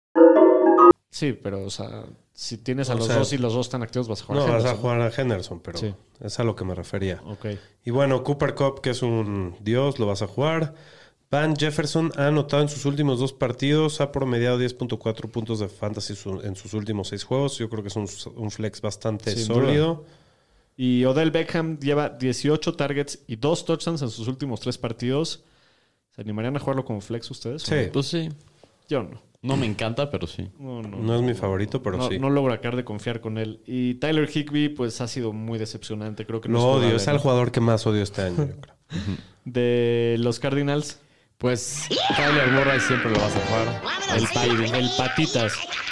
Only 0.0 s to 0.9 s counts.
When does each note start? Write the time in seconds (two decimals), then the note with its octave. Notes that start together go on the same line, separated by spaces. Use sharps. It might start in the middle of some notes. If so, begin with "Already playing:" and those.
0.16 D#4 E4 B4 C5
0.36 E4 F#4 G#4 D#5
0.62 D4 E4
0.78 F4 B5 C#6 D#6